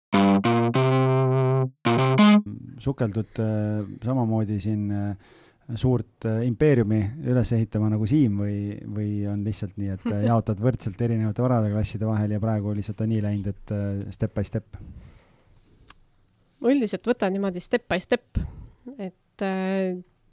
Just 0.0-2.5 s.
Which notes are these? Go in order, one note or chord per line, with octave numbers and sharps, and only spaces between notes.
G2
A#2
C3
A#2
C3
G#3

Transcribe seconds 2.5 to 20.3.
sukeldud samamoodi siin äh, suurt äh, impeeriumi üles ehitama nagu Siim või, või on lihtsalt nii, et äh, jaotad võrdselt erinevate varade klasside vahel ja praegu lihtsalt on nii läinud, et äh, step by step? ma üldiselt võtan niimoodi step by step, et äh,